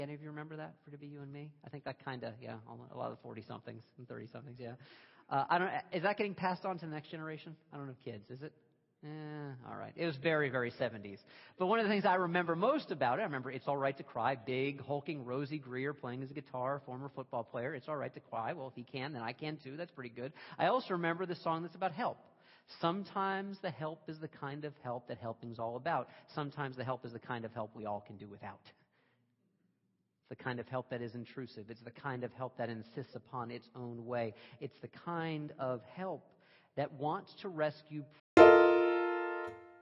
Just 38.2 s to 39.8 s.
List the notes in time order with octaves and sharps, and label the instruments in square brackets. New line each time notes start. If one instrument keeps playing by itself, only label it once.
[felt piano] F4 A4 A#4 D#5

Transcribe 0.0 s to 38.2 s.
Any of you remember that? Free to Be You and Me? I think that kind of, yeah, a lot of 40 somethings and 30 somethings, yeah. Uh, I don't, is that getting passed on to the next generation? I don't have kids, is it? Eh, all right. It was very, very 70s. But one of the things I remember most about it, I remember It's All Right to Cry, big, hulking Rosey Grier playing his guitar, former football player. It's all right to cry. Well, if he can, then I can too. That's pretty good. I also remember the song that's about help. Sometimes the help is the kind of help that helping's all about. Sometimes the help is the kind of help we all can do without. It's the kind of help that is intrusive. It's the kind of help that insists upon its own way. It's the kind of help that wants to rescue